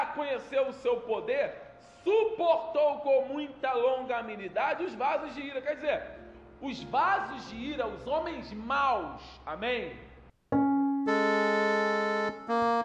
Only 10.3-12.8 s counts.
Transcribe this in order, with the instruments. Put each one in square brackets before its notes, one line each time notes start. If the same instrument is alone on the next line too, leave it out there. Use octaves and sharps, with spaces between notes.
[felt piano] C#4
[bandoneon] G#3 A4
A#3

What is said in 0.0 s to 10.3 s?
a conhecer o seu poder, suportou com muita longanimidade os vasos de ira. Quer dizer, os vasos de ira, os homens maus, amém?